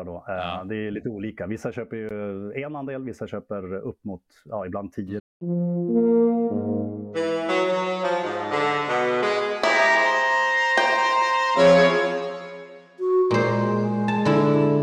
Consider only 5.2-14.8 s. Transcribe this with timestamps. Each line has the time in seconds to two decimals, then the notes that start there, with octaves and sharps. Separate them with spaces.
5.42 F3
5.89 A#3
6.51 G#2
7.14 E3
7.47 F#3
7.68 F#3
8.03 F3
8.24 G#2
8.51 D3
8.88 B2
9.22 G#3
9.63 G#3 E4 G4 A#5
9.97 C5 A#5
10.77 G5
11.56 F3 C4 E4 G#4 C#5 F5
12.99 F#4
13.31 A#2 G#3 C5
14.08 A5
14.25 D3 E4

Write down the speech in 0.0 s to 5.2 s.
Då. Eh, Det är lite olika. Vissa köper ju en andel, vissa köper upp mot ja, ibland tio.